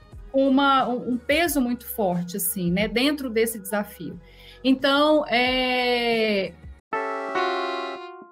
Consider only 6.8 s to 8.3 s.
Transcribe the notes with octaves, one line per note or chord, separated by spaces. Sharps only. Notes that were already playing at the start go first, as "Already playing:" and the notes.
C#4 G4 A4 E5
F4 F#4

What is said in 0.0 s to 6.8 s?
uma, um peso muito forte, assim, né, dentro desse desafio. Então, é,